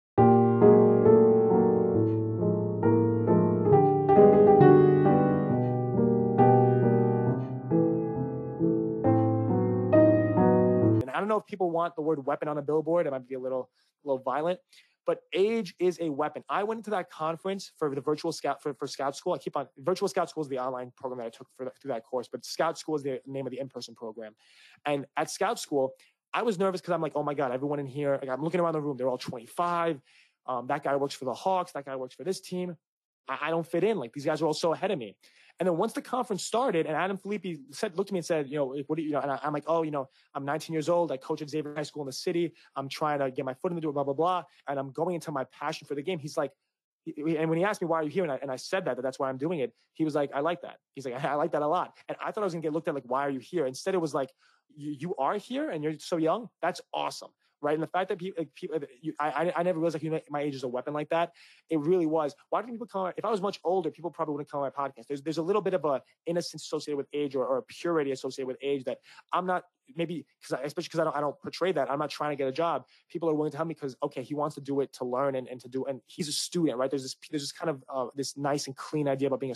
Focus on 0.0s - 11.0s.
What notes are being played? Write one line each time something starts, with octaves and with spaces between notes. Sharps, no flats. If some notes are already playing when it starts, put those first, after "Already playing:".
A#2 G4
F#3 G#3 A#3 G#4
A#2 A3 A4
F#3 A#3
A2
F3 G#3
A2 A#3 A#4
F3 G#3 A3 A4
G#4
D3 G4
G4
G3 G#3 B3 G#4
G#4
G4
D3 F#4
G3 B3 G4
B2
G3 A#3
B2 G4
G3 A#3
C3
E3 A3
C3
E3 A3
A2 C4 C5
F#3 B3
A2 D#4 D#5
F#3 B3
A2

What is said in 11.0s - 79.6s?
And I don't know if people want the word weapon on a billboard. It might be a little, a little violent but age is a weapon. I went into that conference for the virtual scout for, for scout school. I keep on virtual scout school is the online program that I took for through that course, but scout school is the name of the in-person program. And at scout school, I was nervous because I'm like, oh my God, everyone in here, like I'm looking around the room, they're all 25. Um, that guy works for the Hawks. That guy works for this team. I, I don't fit in. Like these guys are all so ahead of me. And then once the conference started and Adam Filippi said, looked at me and said, you know, what do you, you know, and I, am like, oh, you know, I'm 19 years old. I coach at Xavier High School in the city. I'm trying to get my foot in the door, blah, blah, blah. And I'm going into my passion for the game. He's like, and when he asked me, why are you here? And I, and I said that, that that's why I'm doing it. He was like, I like that. He's like, I, like that a lot. And I thought I was going to get looked at like, why are you here? Instead, it was like, you are here and you're so young. That's awesome right? And the fact that people, like, people you, I, I never realized like my age is a weapon like that. It really was. Why do people come? If I was much older, people probably wouldn't come on my podcast. There's there's a little bit of a innocence associated with age or, or a purity associated with age that I'm not maybe because especially because I don't I don't portray that. I'm not trying to get a job. People are willing to help me because okay, he wants to do it to learn and, and to do and he's a student, right? There's this there's this kind of uh, this nice and clean idea about being a